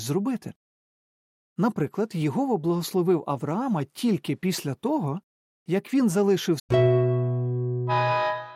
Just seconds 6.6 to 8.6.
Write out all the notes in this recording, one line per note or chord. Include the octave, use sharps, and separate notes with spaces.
B2 F#4 E5
D#5 G#5 B5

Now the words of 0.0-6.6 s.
зробити. Наприклад, Єгова благословив Авраама тільки після того, як він залишив